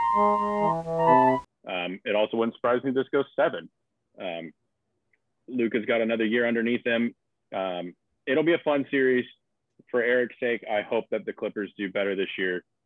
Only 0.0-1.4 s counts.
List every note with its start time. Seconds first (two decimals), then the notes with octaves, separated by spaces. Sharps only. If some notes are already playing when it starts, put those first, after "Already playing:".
Already playing: A#5 C6
0.15 G#3
0.38 G#3
0.61 E3
0.84 E3
0.99 A#5
1.07 C3 A5 B5
1.27 B5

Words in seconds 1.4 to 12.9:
Um, it also wouldn't surprise me if this goes seven. Um, Luka's got another year underneath him. Um, it'll be a fun series. For Eric's sake, I hope that the Clippers do better this year